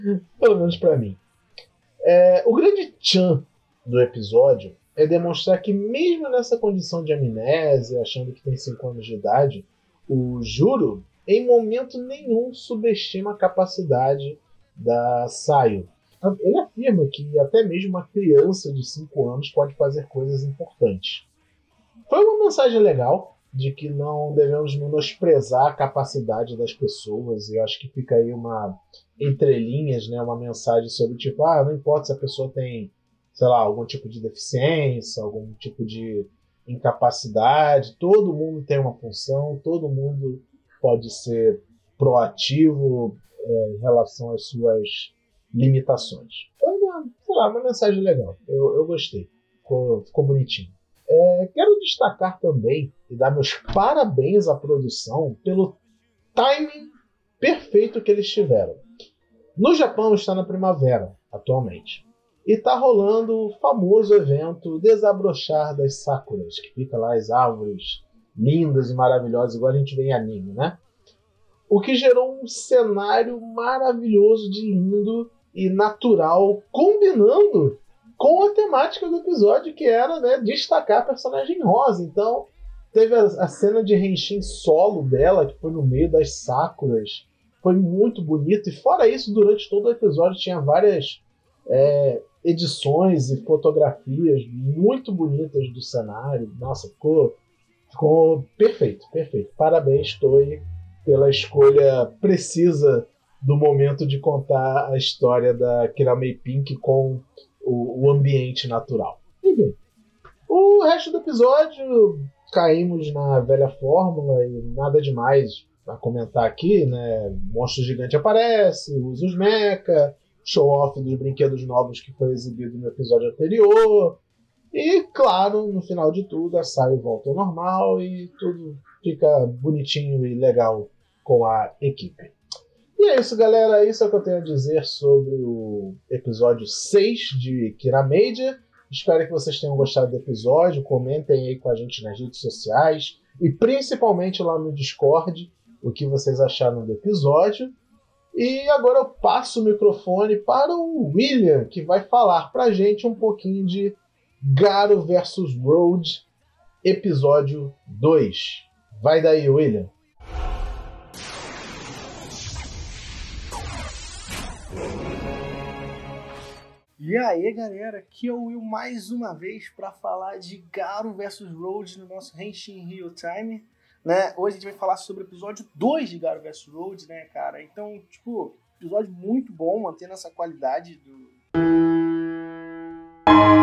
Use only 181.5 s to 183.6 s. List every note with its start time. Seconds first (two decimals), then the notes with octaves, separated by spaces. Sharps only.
181.54 E3
183.27 G#2 G#5 C6